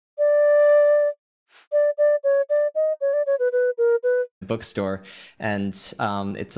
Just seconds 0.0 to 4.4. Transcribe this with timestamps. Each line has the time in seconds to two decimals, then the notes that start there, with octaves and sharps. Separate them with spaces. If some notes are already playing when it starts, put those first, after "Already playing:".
0.18 D5
1.72 D5
1.98 D5
2.24 C#5
2.49 D5
2.75 D#5
3.01 C#5
3.13 D5
3.26 C#5
3.39 B4
3.52 B4
3.78 A#4
4.03 B4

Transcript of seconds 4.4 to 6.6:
bookstore, and um, it's